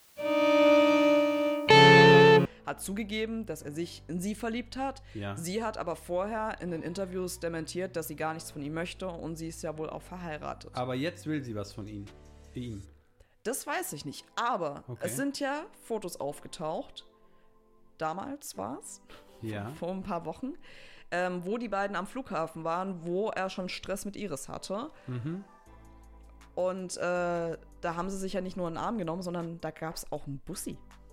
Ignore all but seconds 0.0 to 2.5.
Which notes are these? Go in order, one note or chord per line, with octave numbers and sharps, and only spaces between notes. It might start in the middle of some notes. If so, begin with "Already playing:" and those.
D4 D#4 D5
C#3 F3 A4